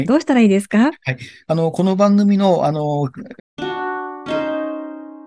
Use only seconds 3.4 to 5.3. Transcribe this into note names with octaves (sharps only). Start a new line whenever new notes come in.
D4 F#4
C#4 D#4 C5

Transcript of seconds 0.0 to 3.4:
はいどうしたらいいですか？あの、この番組の、あの、